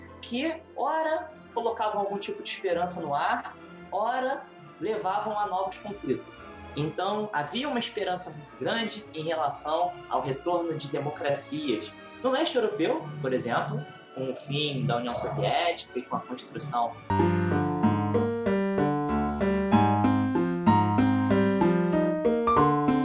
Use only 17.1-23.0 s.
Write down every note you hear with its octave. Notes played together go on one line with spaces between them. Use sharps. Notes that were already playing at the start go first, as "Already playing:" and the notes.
Already playing: G2 A#5
F3
D3
G#2
A#3
G3
D3
D2
G3
G#2 G#5
C4
F3
G#2 A#5
C4
G3
F3
D#4
A#3
D6
D3 C6
C4